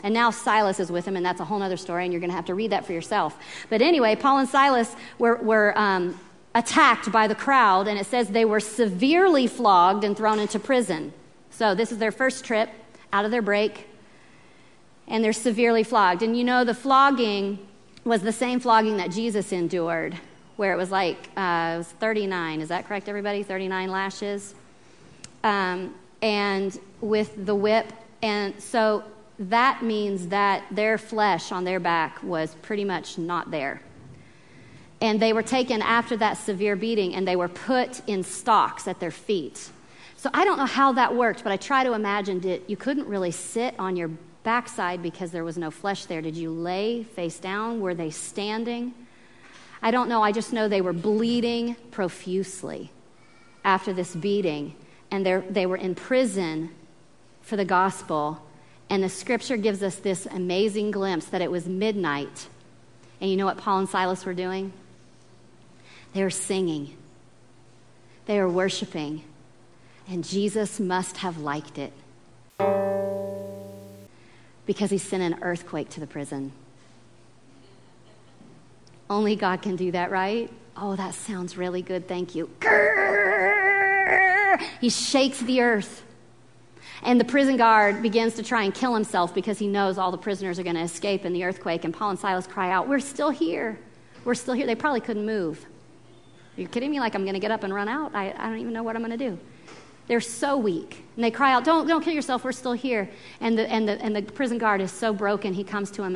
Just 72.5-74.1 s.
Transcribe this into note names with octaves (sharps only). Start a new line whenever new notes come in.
G#2 G3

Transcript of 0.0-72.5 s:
And now Silas is with him, and that's a whole other story, and you're going to have to read that for yourself. But anyway, Paul and Silas were, were um, attacked by the crowd, and it says they were severely flogged and thrown into prison. So this is their first trip out of their break, and they're severely flogged. And you know, the flogging was the same flogging that Jesus endured where it was like uh, it was 39. Is that correct, everybody? 39 lashes, um, and with the whip, and so that means that their flesh on their back was pretty much not there. And they were taken after that severe beating, and they were put in stocks at their feet. So I don't know how that worked, but I try to imagine it. You couldn't really sit on your backside because there was no flesh there? Did you lay face down? Were they standing? I don't know. I just know they were bleeding profusely after this beating, and they were in prison for the gospel. And the scripture gives us this amazing glimpse that it was midnight. And you know what Paul and Silas were doing? They were singing, they were worshiping. And Jesus must have liked it